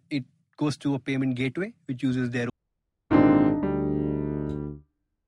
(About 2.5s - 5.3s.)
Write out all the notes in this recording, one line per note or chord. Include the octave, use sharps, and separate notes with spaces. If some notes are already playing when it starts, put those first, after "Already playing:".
G#1 A#2 D3 C4 D4 D#4
D2 G3